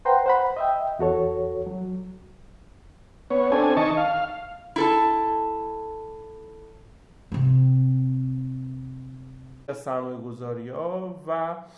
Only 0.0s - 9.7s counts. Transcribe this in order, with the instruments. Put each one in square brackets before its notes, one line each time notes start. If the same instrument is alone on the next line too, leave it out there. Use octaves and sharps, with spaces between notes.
[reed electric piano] B4 C5 F#5 G5 A#5 C6
C5 F#5 B5
D#5 E5 G5
E2 F#4 A4 C#5
F#3
[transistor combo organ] B3 C#5
C4 D4 A4 G#5
D#3 D#5 A5 C#6
F5
[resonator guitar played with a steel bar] E4 A4 A5
[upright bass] C3 C4